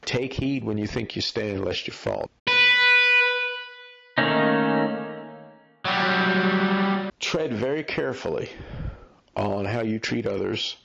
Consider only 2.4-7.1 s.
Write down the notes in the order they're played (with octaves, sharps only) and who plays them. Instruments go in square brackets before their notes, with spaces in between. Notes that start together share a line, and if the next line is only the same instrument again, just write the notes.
[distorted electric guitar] B4
[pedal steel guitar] D#3 A3 A#3 C#4 D#4
[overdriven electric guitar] F#3 G3